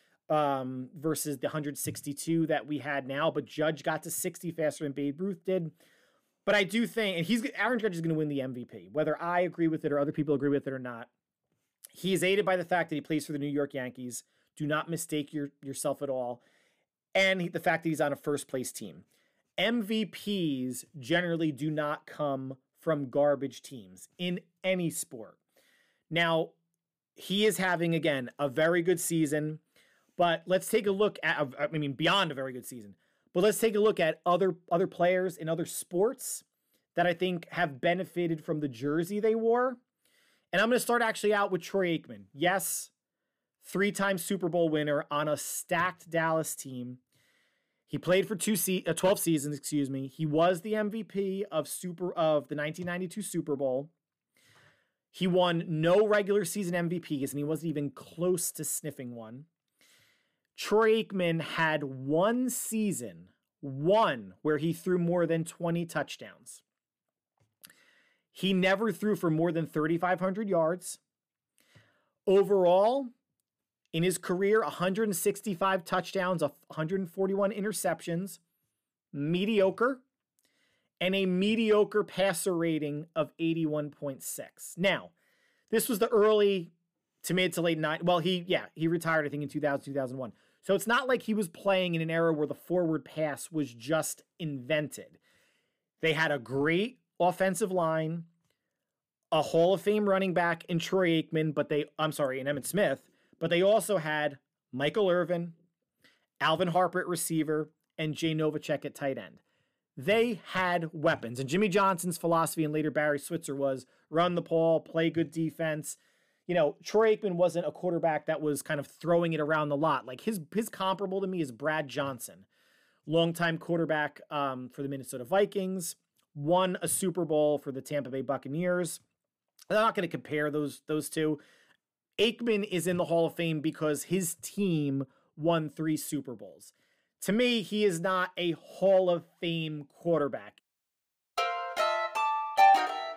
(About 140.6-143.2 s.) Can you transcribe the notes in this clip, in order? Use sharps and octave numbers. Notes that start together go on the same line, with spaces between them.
A#4 C5 F5 E6
F4 D#5 E5 A5
A5 D6
D5 G5 A5
D#4 F#4 F5 G5
A#4 E5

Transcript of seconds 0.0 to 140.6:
um, versus the 162 that we had now. But Judge got to 60 faster than Babe Ruth did. But I do think, and he's Aaron Judge is going to win the MVP, whether I agree with it or other people agree with it or not. He is aided by the fact that he plays for the New York Yankees. Do not mistake your, yourself at all. And the fact that he's on a first place team. MVPs generally do not come from garbage teams in any sport. Now, he is having, again, a very good season, but let's take a look at, I mean, beyond a very good season, but let's take a look at other, other players in other sports that I think have benefited from the jersey they wore. And I'm going to start actually out with Troy Aikman. Yes, three time Super Bowl winner on a stacked Dallas team. He played for two se- uh, 12 seasons, excuse me. He was the MVP of super of the 1992 Super Bowl. He won no regular season MVPs and he wasn't even close to sniffing one. Troy Aikman had one season, one where he threw more than 20 touchdowns. He never threw for more than 3,500 yards. Overall, in his career, 165 touchdowns, 141 interceptions, mediocre, and a mediocre passer rating of 81.6. Now, this was the early to mid to late night. Well, he, yeah, he retired, I think, in 2000, 2001. So it's not like he was playing in an era where the forward pass was just invented. They had a great offensive line, a Hall of Fame running back in Troy Aikman, but they, I'm sorry, in Emmitt Smith, but they also had Michael Irvin, Alvin Harper at receiver, and Jay Novacek at tight end. They had weapons. And Jimmy Johnson's philosophy and later Barry Switzer was run the ball, play good defense. You know, Troy Aikman wasn't a quarterback that was kind of throwing it around the lot. Like his his comparable to me is Brad Johnson, longtime quarterback um, for the Minnesota Vikings, won a Super Bowl for the Tampa Bay Buccaneers. I'm not going to compare those those two. Aikman is in the Hall of Fame because his team won three Super Bowls. To me, he is not a Hall of Fame quarterback.